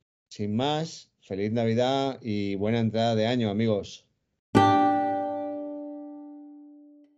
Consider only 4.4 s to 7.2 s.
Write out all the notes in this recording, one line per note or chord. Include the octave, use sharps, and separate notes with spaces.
D4 G4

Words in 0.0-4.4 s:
Sin más, feliz Navidad y buena entrada de año, amigos.